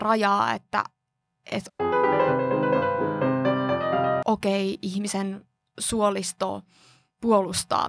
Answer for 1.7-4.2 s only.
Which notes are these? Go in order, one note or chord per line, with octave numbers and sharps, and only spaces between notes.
F2 G#4
B4
D#3 G3 G4
D5
C5
C3 B4
C5
D#3 G#3 C5
B4
G2 C5
B4
D#3 G#3
C3 C5
G3 D5
F2 D5
D#5
C3 G3 F5
D#5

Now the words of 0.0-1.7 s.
rajaa, että et